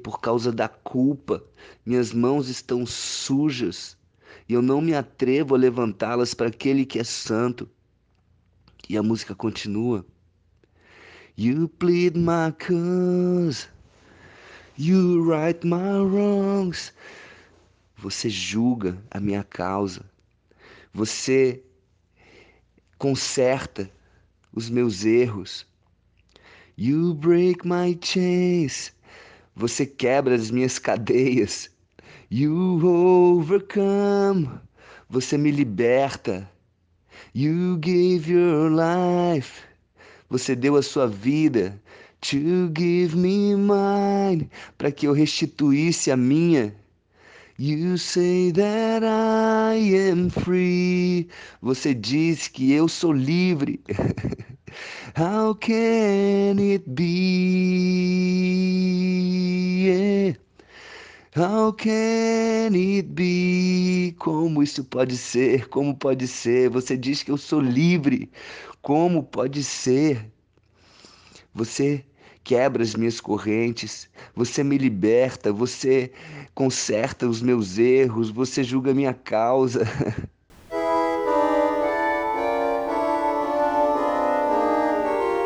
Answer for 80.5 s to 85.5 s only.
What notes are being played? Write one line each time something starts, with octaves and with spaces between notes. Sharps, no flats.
E4 G#4 B4 E5
D4 D#4 G#4 B4 D5
E4 A4 D5 F#5 A5
C#4 F4 A#4 D5 G5
D4 E4 A4 C#5 E5
C#4 F4 A4 D5
C4 F4 G#4 B4 D#5
A#3 D#4 G#4
G4 A#4 C#5
F4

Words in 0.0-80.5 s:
Por causa da culpa. Minhas mãos estão sujas e eu não me atrevo a levantá-las para aquele que é santo. E a música continua. You plead my cause. You right my wrongs. Você julga a minha causa. Você conserta os meus erros. You break my chains. Você quebra as minhas cadeias. You overcome. Você me liberta. You gave your life. Você deu a sua vida to give me mine, para que eu restituísse a minha. You say that I am free. Você diz que eu sou livre. How can it be? Yeah. How can it be? Como isso pode ser? Como pode ser? Você diz que eu sou livre. Como pode ser? Você quebra as minhas correntes, você me liberta, você conserta os meus erros, você julga a minha causa.